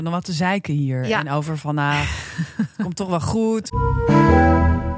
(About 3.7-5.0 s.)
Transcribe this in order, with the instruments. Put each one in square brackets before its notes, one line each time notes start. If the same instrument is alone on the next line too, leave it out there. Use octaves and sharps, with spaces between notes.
[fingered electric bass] G1 C2 [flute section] A#4 B5
[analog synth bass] D3 [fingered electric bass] G#3 [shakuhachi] E4
[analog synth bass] E2 [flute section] B4 C#5 G5
[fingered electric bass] D#1 [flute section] B5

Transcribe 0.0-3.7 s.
we nog wat te zeiken hier. Ja. En over van, nou, het komt toch wel goed.